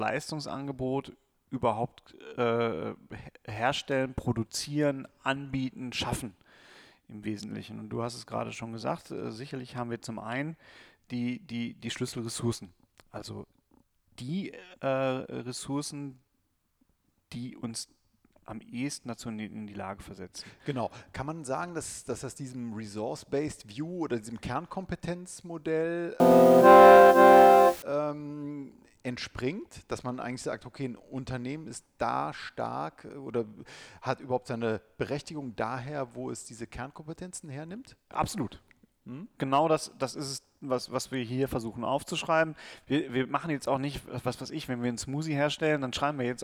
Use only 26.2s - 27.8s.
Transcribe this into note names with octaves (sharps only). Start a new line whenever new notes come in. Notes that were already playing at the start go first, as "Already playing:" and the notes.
Already playing: C3 F3 B3
G3 C4 F4 C5
G3 C4 F4 C5